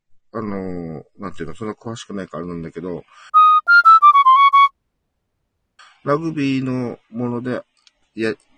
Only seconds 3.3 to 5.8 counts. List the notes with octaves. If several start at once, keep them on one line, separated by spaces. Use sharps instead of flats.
D#6
F6
E6
D6
C#6
C6
C#6
C#6